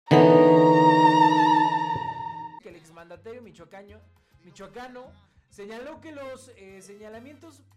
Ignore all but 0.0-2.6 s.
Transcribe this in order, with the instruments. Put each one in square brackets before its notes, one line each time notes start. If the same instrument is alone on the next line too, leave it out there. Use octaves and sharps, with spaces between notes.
[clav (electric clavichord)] D3 E3 B3 [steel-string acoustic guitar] D#4 A#4 C#5 [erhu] A#5